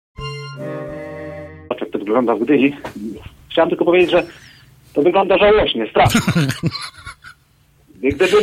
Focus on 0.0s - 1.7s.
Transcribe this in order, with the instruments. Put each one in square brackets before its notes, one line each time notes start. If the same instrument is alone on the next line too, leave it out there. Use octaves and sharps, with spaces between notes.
[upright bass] C#3 [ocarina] A4 [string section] C6 F6
[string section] C3 D#3 [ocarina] D5
[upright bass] F2 [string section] D#3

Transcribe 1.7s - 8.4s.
oczu, jak to wygląda w Gdyni. Chciałem tylko powiedzieć, że to wygląda żałośnie, strasznie. Gdyby